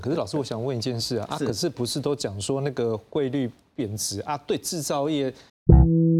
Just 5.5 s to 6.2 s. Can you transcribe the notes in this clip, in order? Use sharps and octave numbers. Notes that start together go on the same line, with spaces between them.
C2 A#2 E3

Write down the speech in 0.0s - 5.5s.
可是老师，我想问一件事啊，啊，可是不是都讲说那个汇率贬值啊，对制造业？